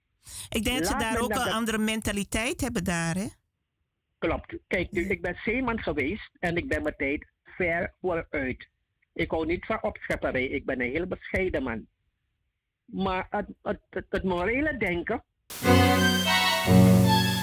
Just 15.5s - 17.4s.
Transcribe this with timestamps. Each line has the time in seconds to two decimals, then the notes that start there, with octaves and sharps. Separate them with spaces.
15.64 F#2 F#3 B3 C5 F#5
15.95 G6
16.25 E5 F#5 A#5 B5 C#6
16.64 A#1 F#2
17.05 A5 G#6